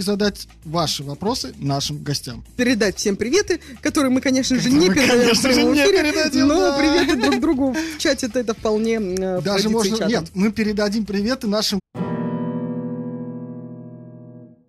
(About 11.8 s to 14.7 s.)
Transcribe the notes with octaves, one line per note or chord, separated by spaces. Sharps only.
B2 D3 E3 F3 G3 A#3